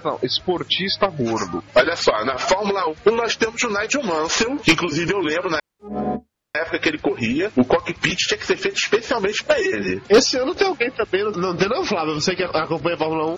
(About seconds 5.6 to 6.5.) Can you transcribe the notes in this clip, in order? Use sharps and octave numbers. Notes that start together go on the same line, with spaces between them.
D2 D3 G#3 B3 G#4
A4